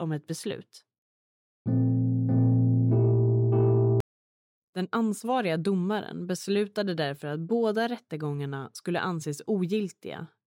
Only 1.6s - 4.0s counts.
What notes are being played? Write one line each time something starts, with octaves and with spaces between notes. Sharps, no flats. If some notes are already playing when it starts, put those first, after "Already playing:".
A#2 F3 A3 C4
A#2 F3 A3 C4
A#2 A3 E4 G4
A#2 A3 E4 G4